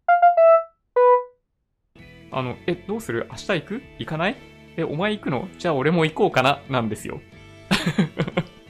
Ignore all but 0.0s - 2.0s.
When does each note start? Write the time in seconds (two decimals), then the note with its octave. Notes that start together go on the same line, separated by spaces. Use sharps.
0.08 F5
0.22 F5
0.37 E5
0.96 B4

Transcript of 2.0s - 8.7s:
あの、え、どうする？明日行く？行かない？え、お前行くの？じゃあ俺も行こうかな？なんですよ。